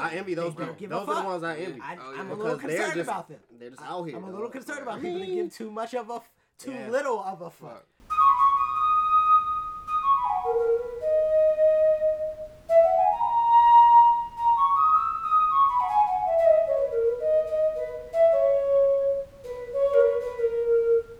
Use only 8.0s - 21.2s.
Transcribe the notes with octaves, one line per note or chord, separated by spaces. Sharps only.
D#6
C#6
B5
C#6
D#6
D#6
D#6
C#6
B5
G#5
F#5
A#4
B4
A#4
B4
D#5
E5
F#5
G#5
A#5
B5
A#5
A#5
C#6
D#6
E6
D#6
C#6
B5
F#5
G#5
F#5
E5
E5
D#5
C#5
B4
A#4
B4
D#5
D#5
B4
E5
C#5
B4
C#5
A#4
B4
B4
A#4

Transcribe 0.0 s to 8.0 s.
I envy those They people. Those are the ones I envy. I, Oh, I'm a little concerned just- about them. They're just out here. I'm a little concerned about people that give too much of a, f- too Yeah. little of a fuck.